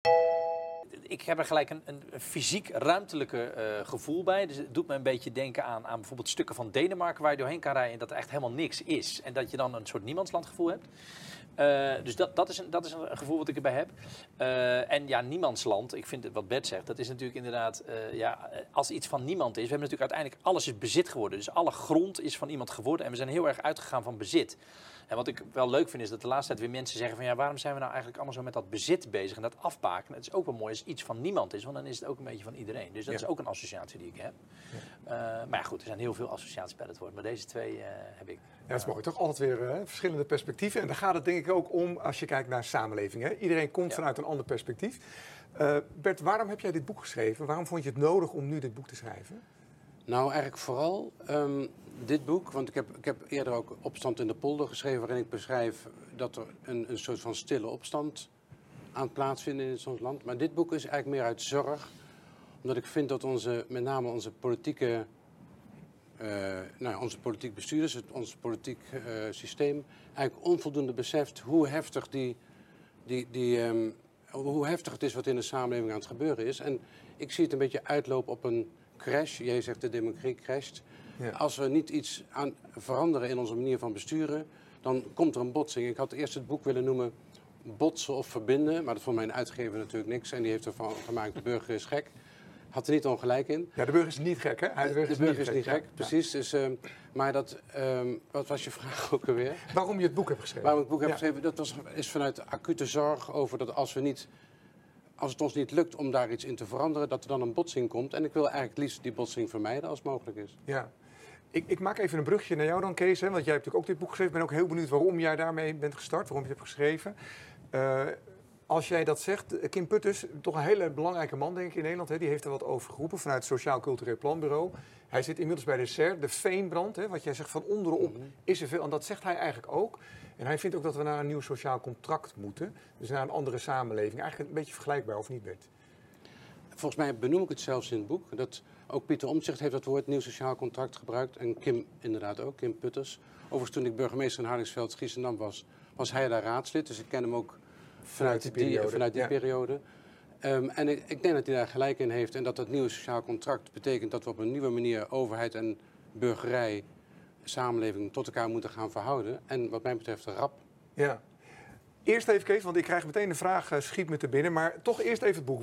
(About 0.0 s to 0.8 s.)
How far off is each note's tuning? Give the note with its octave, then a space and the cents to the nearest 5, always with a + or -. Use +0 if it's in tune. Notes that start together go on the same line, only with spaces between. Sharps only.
B4 +0 E5 +0 G#5 -15